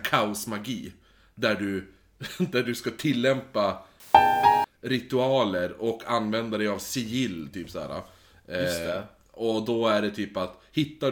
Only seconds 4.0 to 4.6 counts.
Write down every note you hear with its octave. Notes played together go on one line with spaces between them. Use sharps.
G5 A5
G#5 A#5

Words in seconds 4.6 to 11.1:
ritualer och använda dig av sigill, typ så här. Just det. Eh, och då är det typ att, hittar